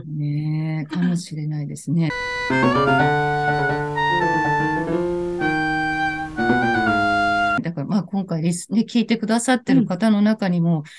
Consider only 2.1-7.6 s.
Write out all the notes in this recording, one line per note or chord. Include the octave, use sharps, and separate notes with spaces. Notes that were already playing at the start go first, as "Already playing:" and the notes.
Already playing: B4
C3 C5
B2 C#5
C#3 D5
C3 F5
D3 F#5
D3
C#3
D3
A#5
F3
E3 A5
D#3
D3
D#3
E3
E3
F3
D#3 G5
A#2 F#5
B2
A#2 G5
A2 F#5
G#2 F5